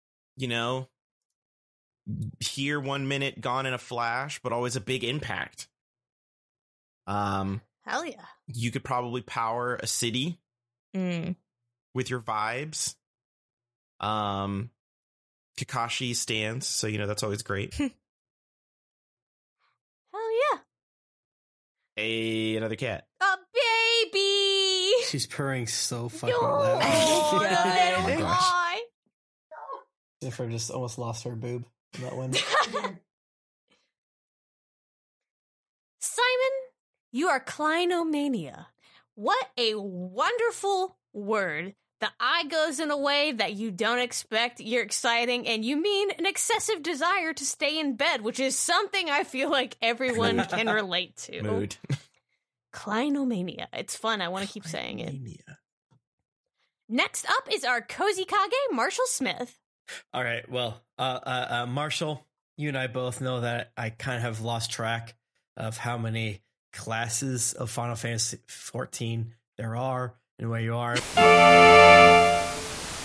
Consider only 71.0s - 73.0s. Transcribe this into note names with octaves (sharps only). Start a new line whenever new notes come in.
F2 A4 D5 F5